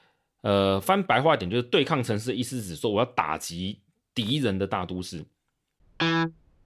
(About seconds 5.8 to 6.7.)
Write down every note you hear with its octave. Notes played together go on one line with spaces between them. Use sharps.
E3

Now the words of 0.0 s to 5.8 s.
呃，翻白话一点就是对抗程式，意思是指说我要打击敌人的大都市。